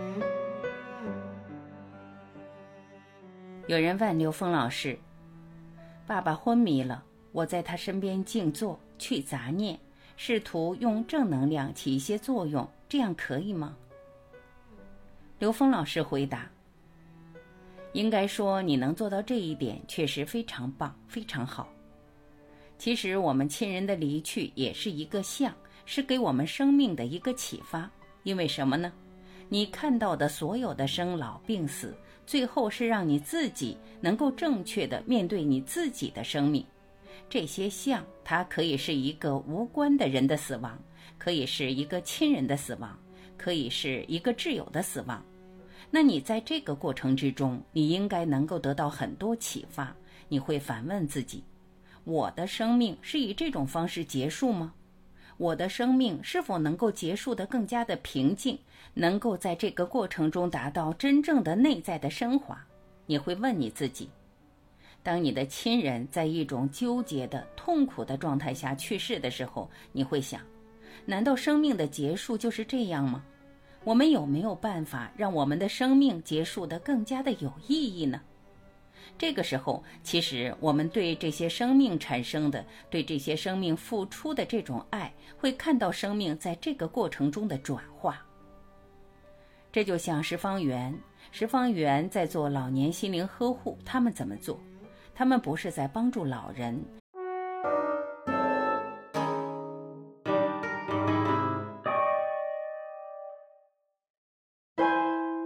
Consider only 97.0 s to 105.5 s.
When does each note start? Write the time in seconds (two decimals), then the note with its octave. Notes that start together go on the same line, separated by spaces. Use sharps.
97.16 F#4
97.64 D4 D#4 B4 D5 D6 F6
98.27 G#1 C4 A4 C#5 A5 E6
99.14 D#3 G#3 C#4 D#4 E4 G#4
100.26 D#3 G3 D4
100.63 A#4
100.88 G#2 G3
101.07 D#3 E4 G#4
101.25 C3 E4
101.86 D5 D#5 G5 C#6
104.78 E4 C5 G#5 C6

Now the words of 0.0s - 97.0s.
有人问刘峰老师：“爸爸昏迷了，我在他身边静坐，去杂念，试图用正能量起一些作用，这样可以吗？”刘峰老师回答。应该说，你能做到这一点，确实非常棒，非常好。其实，我们亲人的离去也是一个相，是给我们生命的一个启发。因为什么呢？你看到的所有的生老病死，最后是让你自己能够正确的面对你自己的生命。这些相，它可以是一个无关的人的死亡，可以是一个亲人的死亡，可以是一个挚友的死亡。那你在这个过程之中，你应该能够得到很多启发。你会反问自己：我的生命是以这种方式结束吗？我的生命是否能够结束得更加的平静？能够在这个过程中达到真正的内在的升华？你会问你自己：当你的亲人在一种纠结的、痛苦的状态下去世的时候，你会想：难道生命的结束就是这样吗？我们有没有办法让我们的生命结束得更加的有意义呢？这个时候，其实我们对这些生命产生的、对这些生命付出的这种爱，会看到生命在这个过程中的转化。这就像石方圆、石方圆在做老年心灵呵护，他们怎么做？他们不是在帮助老人，